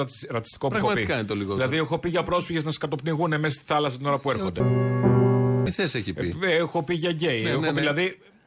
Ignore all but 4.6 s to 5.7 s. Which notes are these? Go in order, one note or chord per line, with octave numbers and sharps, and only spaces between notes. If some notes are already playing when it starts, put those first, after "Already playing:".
Already playing: B2 G3 C#5
B2 G3